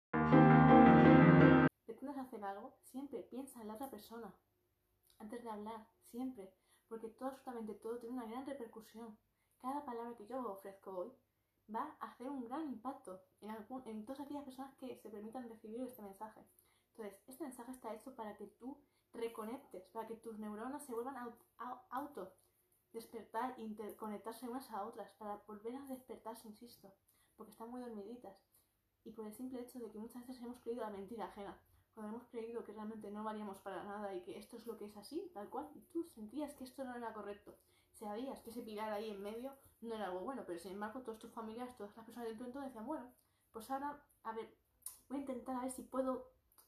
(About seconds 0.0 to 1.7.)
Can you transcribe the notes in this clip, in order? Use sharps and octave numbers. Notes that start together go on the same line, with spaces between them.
D#2
D#3 C4 G4
D#2
D#3 C4 G4
F2
D#3 C4
F2
D#3 C4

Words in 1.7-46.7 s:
pretendas hacer algo, siempre piensa en la otra persona. Antes de hablar, siempre. Porque todo, absolutamente todo, tiene una gran repercusión. cada palabra que yo ofrezco hoy va a hacer un gran impacto en, algún, en todas aquellas personas que se permitan recibir este mensaje. Entonces, este mensaje está hecho para que tú reconectes, para que tus neuronas se vuelvan a auto despertar, interconectarse unas a otras, para volver a despertarse, insisto, porque están muy dormiditas. Y por el simple hecho de que muchas veces hemos creído la mentira ajena, cuando hemos creído que realmente no valíamos para nada y que esto es lo que es así, tal cual, y tú sentías que esto no era correcto, sabías que ese pilar ahí en medio no era algo bueno, pero sin embargo todos tus familiares, todas las personas de tu entorno decían, bueno, pues ahora, a ver, voy a intentar a ver si puedo